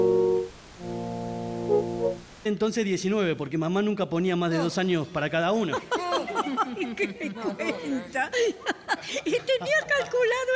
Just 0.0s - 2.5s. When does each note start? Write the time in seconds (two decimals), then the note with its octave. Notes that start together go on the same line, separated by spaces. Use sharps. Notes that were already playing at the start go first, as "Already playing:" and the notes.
Already playing: A#2 F#3 F#4 A#4
0.79 A#2 F3
1.69 G#4 B4
2.00 A#4 C#5